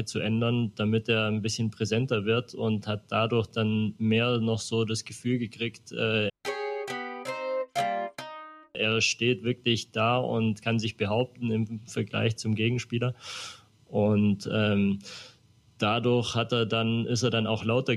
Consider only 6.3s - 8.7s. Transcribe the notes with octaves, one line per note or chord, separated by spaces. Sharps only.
G4 G#4 B4 C#5
B3 G4
C4 D#4 C5
G3 G#3 A#3 F4
D#4